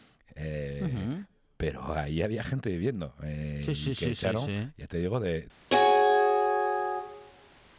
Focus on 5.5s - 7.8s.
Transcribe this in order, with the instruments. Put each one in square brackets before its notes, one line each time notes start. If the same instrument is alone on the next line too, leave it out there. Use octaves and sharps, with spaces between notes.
[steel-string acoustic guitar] F#4 G#4 C#5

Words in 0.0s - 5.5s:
Eh, Ujú. Pero ahí había gente viviendo. eh, Sí, sí, que sí, echaron, ya te digo, de,